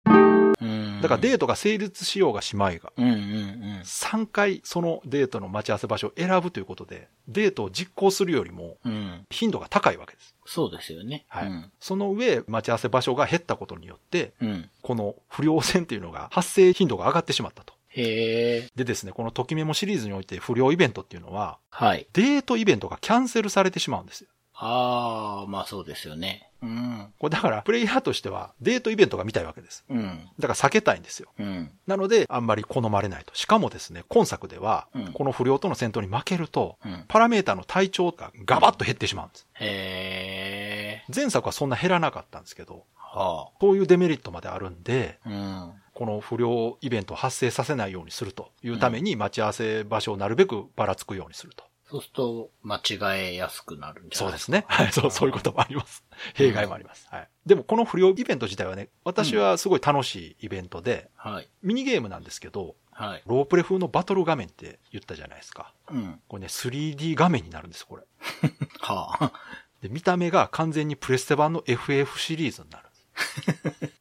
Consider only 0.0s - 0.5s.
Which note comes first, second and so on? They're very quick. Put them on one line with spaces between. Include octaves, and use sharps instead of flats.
A3 D#4 G4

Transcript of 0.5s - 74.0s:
うん。だからデートが成立しようがしまいが、うんうん 3回そのデートの待ち合わせ場所を選ぶということで、デートを実行するよりも。頻度が高いわけです。そうですよね。はい。うん。その上、待ち合わせ場所が減ったことによって、うん。この不良戦っていうのが発生頻度が上がってしまったと。へえ。でですね、このときメモシリーズにおいて不良イベントっていうのは、はい。デートイベントがキャンセルされてしまうんですよ。ああ、まあそうですよね。うん。これだから、プレイヤーとしてはデートイベントが見たいわけです。うん。だから避けたいんですよ。うん。なので、あんまり好まれないと。しかもですね、今作ではうん、この不良との戦闘に負けると、うん。パラメータの体調がガバッと減ってしまうんです。へえ。前作はそんな減らなかったんですけど、はそういうデメリットまであるんで、あ。うん。この不良イベントを発生させないようにするというために待ち合わせ場所をなるべくばらつくようにすると。そうすると、間違えやすくなるんじゃないそうですね。はい、そう、そういうこともあります。弊害もあります。はい。でもこの不良イベント自体はね、私はすごい楽しいイベントで、はい。ミニゲームなんですけど、はい。ロープレ風のバトル画面って言ったじゃないですか。うん。これね、3D 画面になるんです、これ。はあ。で、見た目が完全にプレステ版の FF シリーズになるんです。